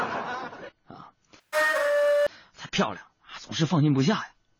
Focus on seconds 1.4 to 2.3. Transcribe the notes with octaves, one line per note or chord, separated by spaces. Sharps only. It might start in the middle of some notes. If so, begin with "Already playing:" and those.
D#5
C#5
D5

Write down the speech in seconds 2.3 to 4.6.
太漂亮啊，总是放心不下呀。